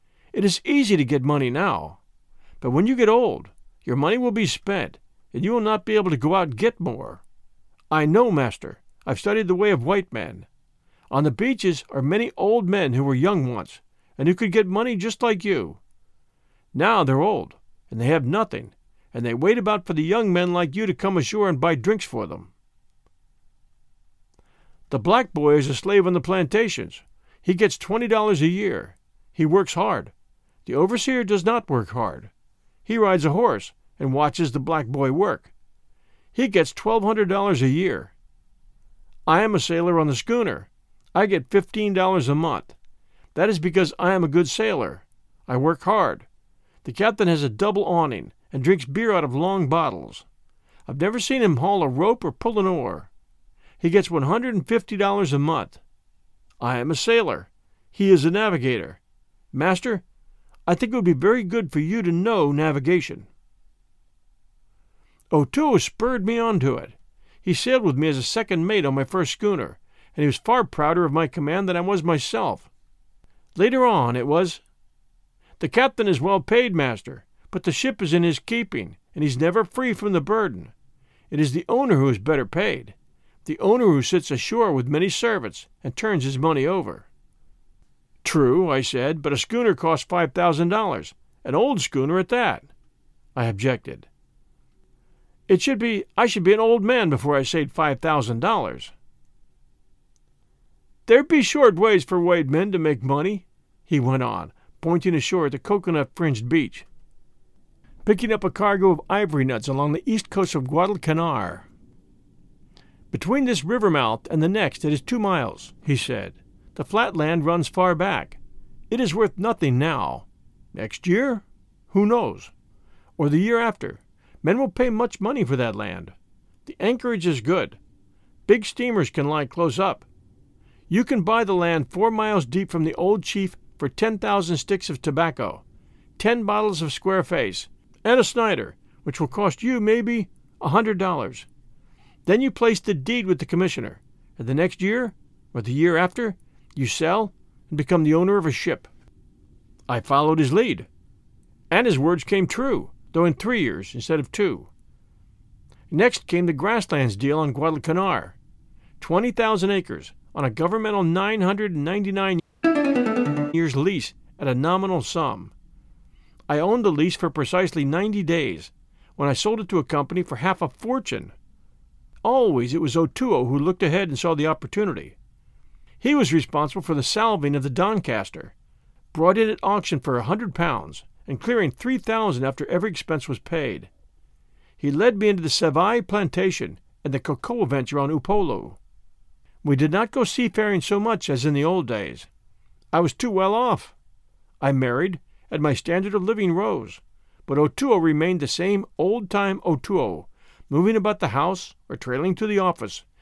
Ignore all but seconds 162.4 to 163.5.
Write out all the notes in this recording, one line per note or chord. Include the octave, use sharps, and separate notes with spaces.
E4
D4
C#4
B3
A3
B3
D3
D3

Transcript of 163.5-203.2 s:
years lease at a nominal sum. I owned the lease for precisely 90 days when I sold it to a company for half a fortune always it was Otoo who looked ahead and saw the opportunity. He was responsible for the salving of the Doncaster, brought in at auction for a hundred pounds, and clearing three thousand after every expense was paid. He led me into the Savai plantation and the cocoa venture on Upolu. We did not go seafaring so much as in the old days. I was too well off. I married, and my standard of living rose, but Otoo remained the same old-time Otoo, moving about the house or trailing to the office,